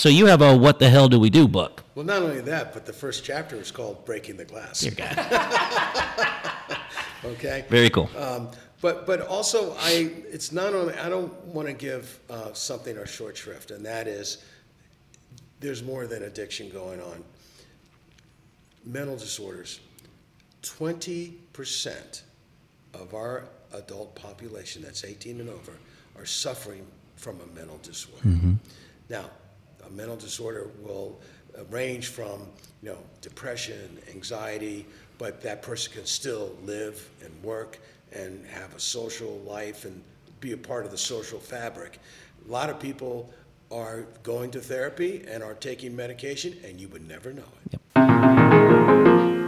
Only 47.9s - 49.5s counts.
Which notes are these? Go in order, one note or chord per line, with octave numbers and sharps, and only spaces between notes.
C3
A#2
C3
A#2 D#3
D#3 G#3
F3 A#3
G#3 C4
F3 A#3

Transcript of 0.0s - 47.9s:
So you have a what the hell do we do book. Well, not only that, but the first chapter is called Breaking the Glass. Okay? very cool. Um, but but also I it's not only I don't want to give uh, something a short shrift, and that is there's more than addiction going on. Mental disorders. Twenty percent of our adult population that's 18 and over are suffering from a mental disorder. Now, a mental disorder will uh, range from, you know, depression, anxiety, but that person can still live and work and have a social life and be a part of the social fabric. A lot of people are going to therapy and are taking medication, and you would never know it.